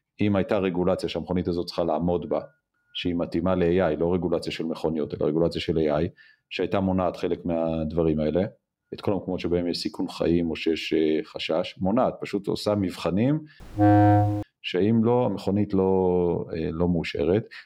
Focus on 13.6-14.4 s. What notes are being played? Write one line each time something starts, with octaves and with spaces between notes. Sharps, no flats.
G#2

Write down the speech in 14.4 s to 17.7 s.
שאם לא, המכונית לא, אה, לא מאושרת